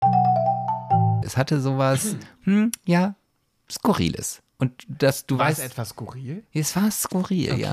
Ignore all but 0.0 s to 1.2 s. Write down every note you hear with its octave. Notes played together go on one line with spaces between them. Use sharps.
B2 F#3 G5
F#5
F#5
E5
G5
A5
A2 E3 G5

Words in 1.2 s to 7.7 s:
Es hatte sowas, hm, ja, Skurriles. Und dass du War es weißt, etwas skurril? es war skurril, ja.